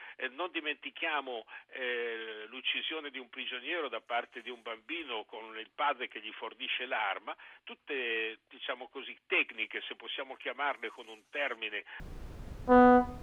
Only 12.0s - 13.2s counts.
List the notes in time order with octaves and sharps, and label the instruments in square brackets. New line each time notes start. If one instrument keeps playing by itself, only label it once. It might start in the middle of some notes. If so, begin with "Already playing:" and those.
[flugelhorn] B3